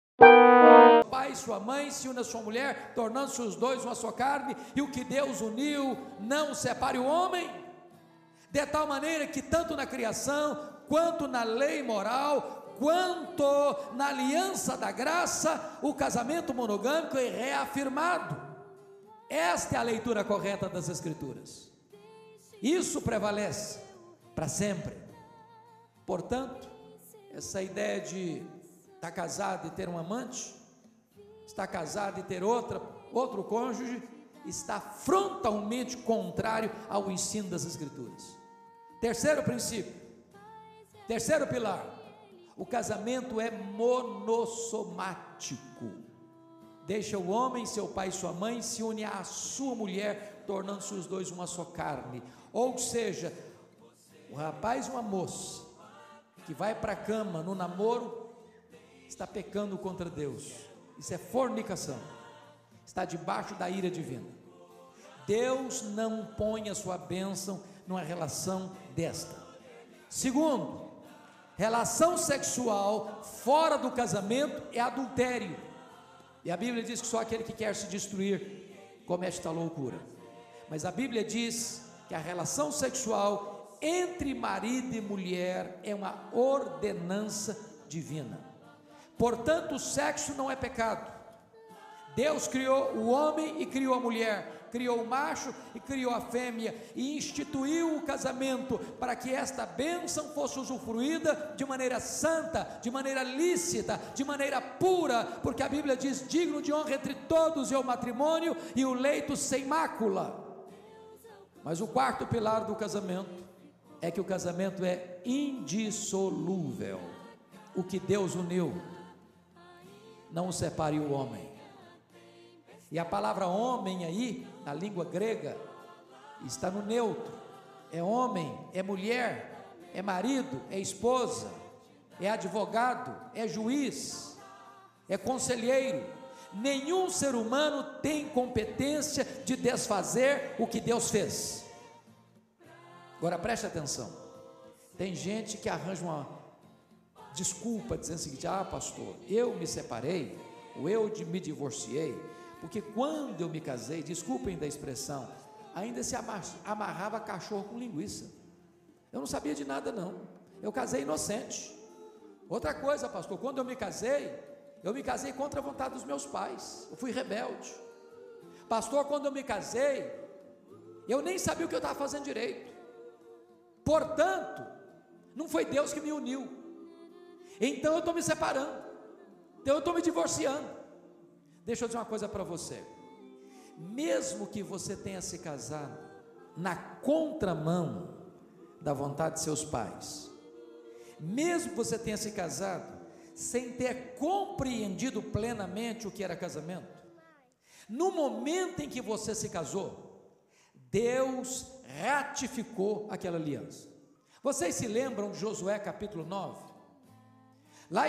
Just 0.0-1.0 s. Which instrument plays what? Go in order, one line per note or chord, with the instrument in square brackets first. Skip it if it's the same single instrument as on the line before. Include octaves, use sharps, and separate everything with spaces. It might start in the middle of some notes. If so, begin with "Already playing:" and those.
[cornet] B3 [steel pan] A#4 G5
[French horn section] A#3 D#4